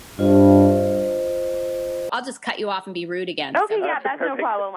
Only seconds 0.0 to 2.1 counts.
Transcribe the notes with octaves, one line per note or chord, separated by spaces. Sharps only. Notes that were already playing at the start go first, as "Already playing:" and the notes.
G2 F4 C5 D#5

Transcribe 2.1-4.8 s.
I'll just cut you off and be rude again. Okay, so. yeah, that's no problem.